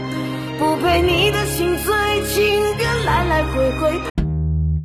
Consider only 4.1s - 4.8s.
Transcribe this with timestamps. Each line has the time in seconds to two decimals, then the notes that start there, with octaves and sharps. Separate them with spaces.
4.18 D#2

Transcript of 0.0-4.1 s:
不配你的心碎，情歌来来回回。